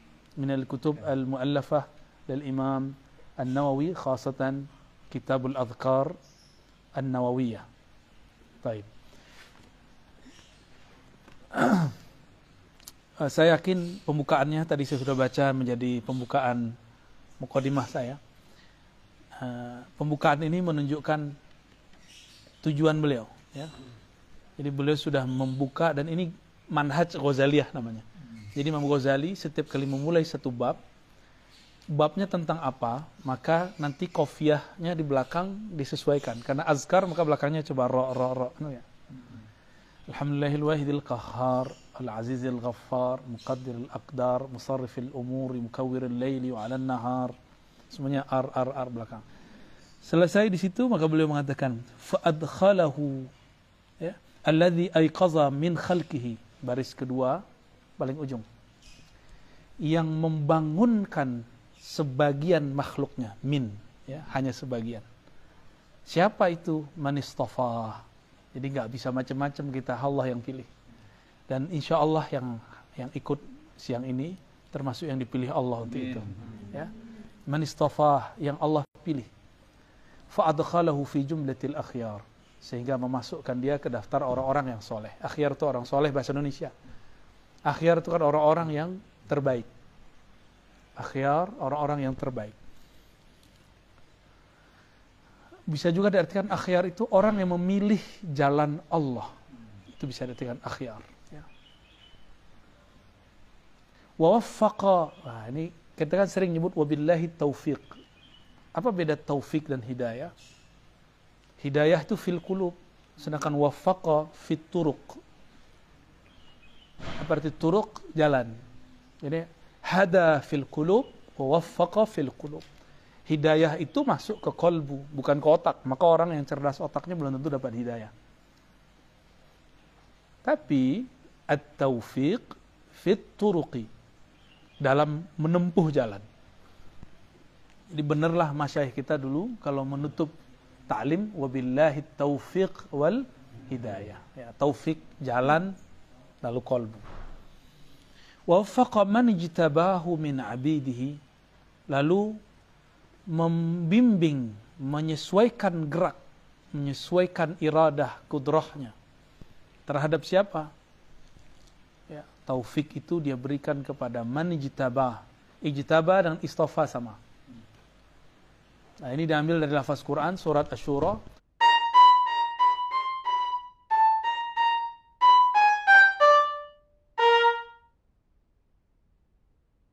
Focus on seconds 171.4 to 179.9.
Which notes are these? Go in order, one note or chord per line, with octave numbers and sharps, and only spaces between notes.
A#5
B5
A#5
B5
C6
B5
A5
A#5
A#5
B5
G#5
G5
D5
A#4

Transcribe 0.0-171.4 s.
من الكتب المؤلفة للإمام النووي خاصة كتاب الأذكار النووية طيب Eh, saya yakin pembukaannya tadi saya sudah baca menjadi pembukaan mukadimah saya. Eh, pembukaan ini menunjukkan tujuan beliau ya. Jadi beliau sudah membuka dan ini manhaj Ghazaliyah namanya. Jadi Imam Ghazali setiap kali memulai satu bab babnya tentang apa, maka nanti kofiahnya di belakang disesuaikan. Karena azkar maka belakangnya coba ro ro ro anu ya. Alhamdulillahil wahidil qahhar al-azizil ghaffar muqaddiril aqdar musarrifil umuri mukawwiril laili wa 'alan nahar. Semuanya ar ar ar belakang. Selesai di situ maka beliau mengatakan fa'adkhalahu ya alladhi ayqaza min khalqihi. Baris kedua paling ujung. Yang membangunkan sebagian makhluknya min ya hanya sebagian. Siapa itu? Manistafa jadi nggak bisa macam-macam kita Allah yang pilih. Dan insya Allah yang yang ikut siang ini termasuk yang dipilih Allah untuk itu ya. Manistafa yang Allah pilih fa'adkhalahu fi jumlatil akhyar sehingga memasukkan dia ke daftar orang-orang yang soleh. Akhyar itu orang soleh bahasa Indonesia. Akhyar itu kan orang-orang yang terbaik. Akhyar orang-orang yang terbaik. Bisa juga diartikan akhyar itu orang yang memilih jalan Allah. Itu bisa diartikan akhyar ya. wa waffaqa nah, ini kita kan sering nyebut wabillahi taufiq apa beda taufik dan hidayah? Hidayah itu fil kulub. sedangkan waffaqa fit turuq. Apa arti turuq? Jalan. Jadi hada fil qulub wa waffaqa fil qulub. Hidayah itu masuk ke kolbu, bukan ke otak. Maka orang yang cerdas otaknya belum tentu dapat hidayah. Tapi at-taufiq fit turuqi dalam menempuh jalan. Jadi benerlah masyayikh kita dulu kalau menutup ta'lim wabillahi taufiq wal hidayah. Ya, taufik jalan lalu kolbu. Wafaqa man min abidihi lalu membimbing, menyesuaikan gerak, menyesuaikan iradah kudrahnya terhadap siapa? Ya, taufik itu dia berikan kepada man ijtabah. Ijtabah dan istofa sama. Nah, ini diambil dari lafaz Quran surat Asy-Syura,